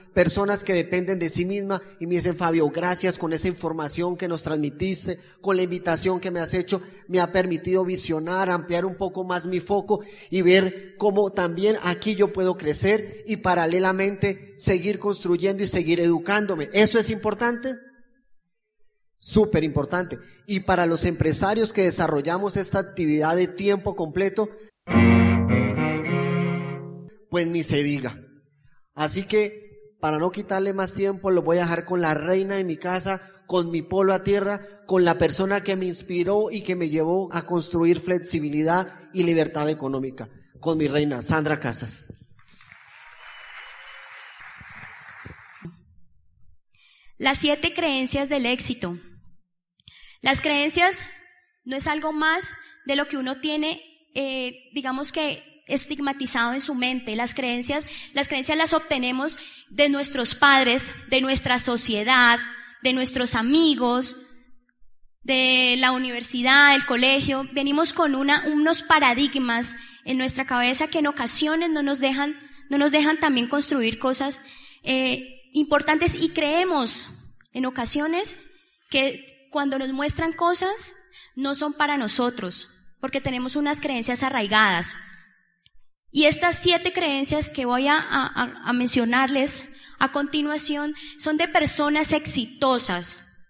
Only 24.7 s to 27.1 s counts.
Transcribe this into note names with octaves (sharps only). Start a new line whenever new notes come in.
F#2 A#2
G#2 B2
B2 D#3
C#3 F3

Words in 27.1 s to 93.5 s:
pues ni se diga. Así que para no quitarle más tiempo, lo voy a dejar con la reina de mi casa, con mi polo a tierra, con la persona que me inspiró y que me llevó a construir flexibilidad y libertad económica, con mi reina, Sandra Casas. Las siete creencias del éxito. Las creencias no es algo más de lo que uno tiene, eh, digamos que estigmatizado en su mente. Las creencias, las creencias las obtenemos de nuestros padres, de nuestra sociedad, de nuestros amigos, de la universidad, del colegio. Venimos con una, unos paradigmas en nuestra cabeza que en ocasiones no nos dejan, no nos dejan también construir cosas eh, importantes y creemos en ocasiones que cuando nos muestran cosas no son para nosotros, porque tenemos unas creencias arraigadas. Y estas siete creencias que voy a, mencionarles a continuación son de personas exitosas.